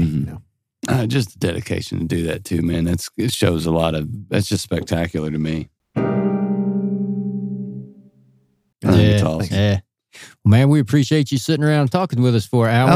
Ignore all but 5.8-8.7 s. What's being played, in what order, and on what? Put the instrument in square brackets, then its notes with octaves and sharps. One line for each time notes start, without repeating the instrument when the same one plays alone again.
[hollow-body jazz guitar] C3 G3 G#3 D#4 G4 A#4